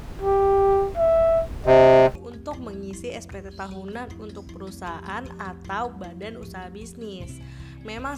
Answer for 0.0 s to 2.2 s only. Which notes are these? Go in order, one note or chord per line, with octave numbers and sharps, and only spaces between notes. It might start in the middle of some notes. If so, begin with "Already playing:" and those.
G4
E5
C3 D#5